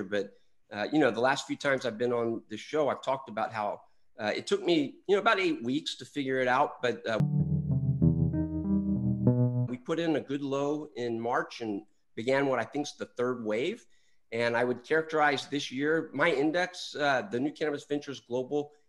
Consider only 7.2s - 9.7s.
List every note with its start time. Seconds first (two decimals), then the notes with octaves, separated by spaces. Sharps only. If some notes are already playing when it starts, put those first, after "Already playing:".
Already playing: D3 F#3
7.40 E2
7.71 C3
8.02 E2
8.33 D#4
8.64 G3
8.96 B2
9.27 B2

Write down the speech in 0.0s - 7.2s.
But uh, you know, the last few times I've been on the show, I've talked about how uh, it took me, you know, about eight weeks to figure it out, but uh,